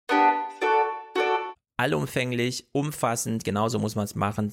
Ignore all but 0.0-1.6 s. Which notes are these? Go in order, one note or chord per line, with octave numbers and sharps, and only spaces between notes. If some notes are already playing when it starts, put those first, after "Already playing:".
B3 D4 G4
F#4 A4 D5
F#4 A4 D5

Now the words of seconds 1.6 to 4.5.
allumfänglich, umfassend, genauso muss man es machen.